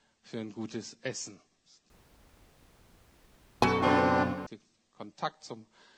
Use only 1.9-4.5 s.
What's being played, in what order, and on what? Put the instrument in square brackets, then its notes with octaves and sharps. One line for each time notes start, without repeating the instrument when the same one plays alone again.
[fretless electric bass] F#2 B2 [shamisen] F#3 G3 G#5 [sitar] F#4 A4
[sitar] C#3 B3 F4 [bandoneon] C4 D4